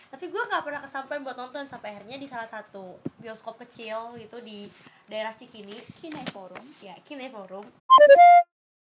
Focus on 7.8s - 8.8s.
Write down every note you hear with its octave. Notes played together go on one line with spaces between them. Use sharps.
C6
D5
C#5
F5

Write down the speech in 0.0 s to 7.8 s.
Tapi gue nggak pernah kesampaian buat nonton sampai akhirnya di salah satu bioskop kecil gitu di daerah Cikini Kine Forum. ya Kine Forum